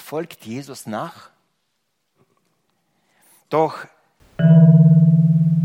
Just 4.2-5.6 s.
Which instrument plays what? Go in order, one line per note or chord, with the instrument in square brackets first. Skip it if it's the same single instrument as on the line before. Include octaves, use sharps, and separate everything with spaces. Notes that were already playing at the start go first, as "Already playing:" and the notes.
[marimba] D3 E3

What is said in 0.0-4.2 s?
folgt Jesus nach. Doch